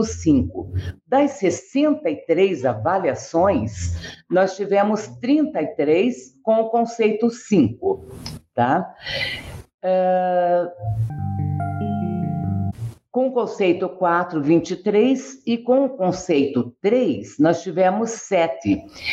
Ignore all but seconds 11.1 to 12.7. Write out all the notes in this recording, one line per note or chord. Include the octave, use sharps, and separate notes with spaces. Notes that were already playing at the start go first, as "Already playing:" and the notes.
Already playing: D3 G5
G2
D3
D3 F5
G#3
F3
D3
G2